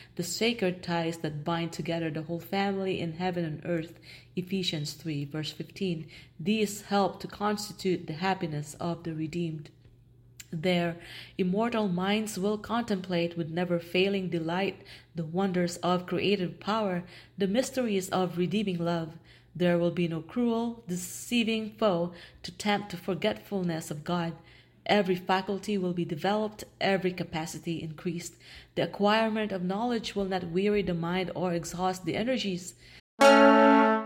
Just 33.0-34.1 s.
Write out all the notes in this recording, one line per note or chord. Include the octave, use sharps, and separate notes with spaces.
A3 C#4 F6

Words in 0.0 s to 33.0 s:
the sacred ties that bind together the whole family in heaven and earth. Ephesians 3, verse 15. These help to constitute the happiness of the redeemed. Their immortal minds will contemplate with never failing delight the wonders of creative power, the mysteries of redeeming love. There will be no cruel, deceiving foe to tempt to forgetfulness of God. Every faculty will be developed, every capacity increased. The acquirement of knowledge will not weary the mind or exhaust the energies.